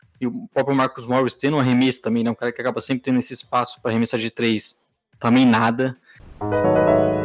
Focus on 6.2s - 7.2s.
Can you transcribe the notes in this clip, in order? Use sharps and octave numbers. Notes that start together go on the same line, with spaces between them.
G#2
B4 D#5
D#3 F#3 A3 A4 C#5
B4 D#5
G#2 C#5 E5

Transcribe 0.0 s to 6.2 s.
E o próprio Marcus Morris tendo um arremesso também, né? Um cara que acaba sempre tendo esse espaço para arremessar de três, também nada.